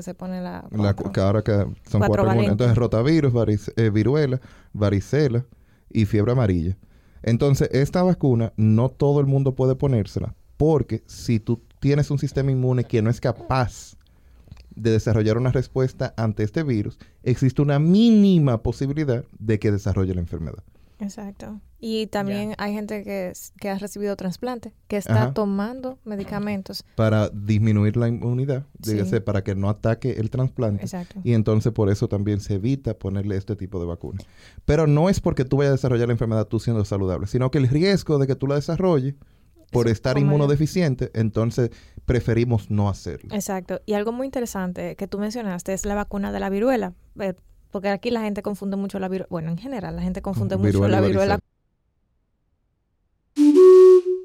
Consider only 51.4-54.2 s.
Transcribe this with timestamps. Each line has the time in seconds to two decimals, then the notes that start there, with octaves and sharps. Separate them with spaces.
53.38 D4
53.55 F#4